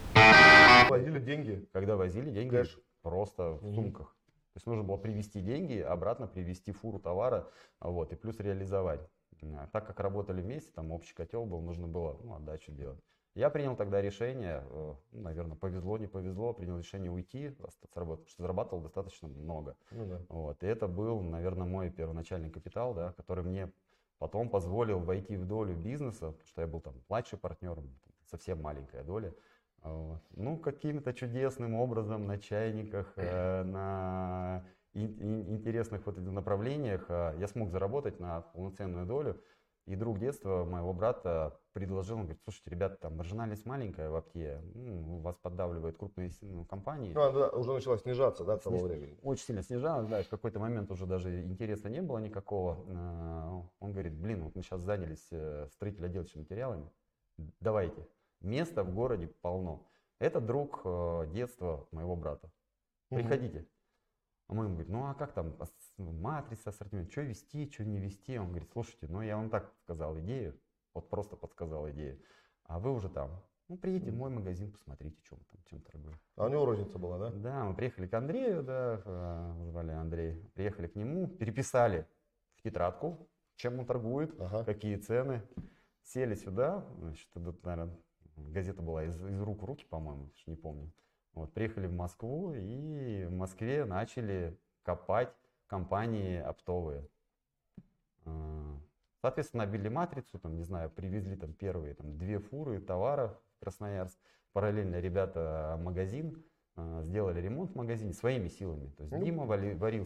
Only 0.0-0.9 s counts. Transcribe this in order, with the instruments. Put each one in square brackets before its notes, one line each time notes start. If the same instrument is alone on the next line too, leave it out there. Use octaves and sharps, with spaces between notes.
[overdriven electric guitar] A2
D#4 G4
B3 F#4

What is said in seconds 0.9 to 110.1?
возили деньги, когда возили деньги Кэш. просто в сумках. То есть нужно было привезти деньги, обратно привезти фуру товара, вот, и плюс реализовать. А так как работали вместе, там общий котел был, нужно было ну, отдачу делать. Я принял тогда решение, э, ну, наверное, повезло, не повезло, принял решение уйти, остаться работать, потому что зарабатывал достаточно много. Ну, да. вот, и это был, наверное, мой первоначальный капитал, да, который мне потом позволил войти в долю бизнеса, потому что я был там младший партнером, совсем маленькая доля. Вот. Ну, каким-то чудесным образом на чайниках, э, на интересных вот направлениях э, я смог заработать на полноценную долю. И друг детства моего брата предложил, он говорит, слушайте, ребята, там маржинальность маленькая в апте, ну, вас поддавливают крупные ну, компании. Ну, да, уже начала снижаться, да, к тому времени? Очень сильно снижалась, да, в какой-то момент уже даже интереса не было никакого. Э, он говорит, блин, вот мы сейчас занялись э, строительно-отделочными материалами, давайте, места в городе полно. Это друг э, детства моего брата. Приходите. Угу. А мы ему говорим, ну а как там матрица, ассортимент, что вести, что не вести? Он говорит, слушайте, ну я вам так сказал идею, вот просто подсказал идею, а вы уже там. Ну, приедете в мой магазин, посмотрите, чем там, чем торгую. А у него розница была, да? Да, мы приехали к Андрею, да, э, звали Андрей. Приехали к нему, переписали в тетрадку, чем он торгует, ага. какие цены. Сели сюда, значит, тут, наверное, газета была из, из рук в руки, по-моему, не помню. Вот, приехали в Москву и в Москве начали копать компании оптовые. А, соответственно, набили матрицу, там, не знаю, привезли там первые там, две фуры товаров в Красноярск. Параллельно ребята магазин, а, сделали ремонт в магазине своими силами. То есть Дима варил